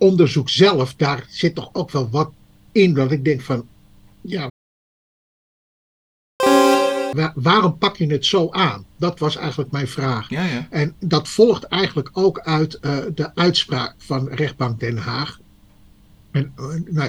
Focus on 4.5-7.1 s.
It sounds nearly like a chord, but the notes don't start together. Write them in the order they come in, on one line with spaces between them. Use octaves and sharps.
C5 G4 C#4